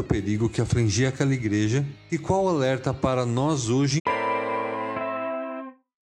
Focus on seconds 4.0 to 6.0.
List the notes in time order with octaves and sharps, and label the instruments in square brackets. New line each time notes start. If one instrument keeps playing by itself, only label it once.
[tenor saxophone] A2 [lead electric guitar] C4 [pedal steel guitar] A#4 D5 A#5 [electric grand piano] B5
[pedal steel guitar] E4 E5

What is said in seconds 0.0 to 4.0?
perigo que afligia aquela igreja e qual alerta para nós hoje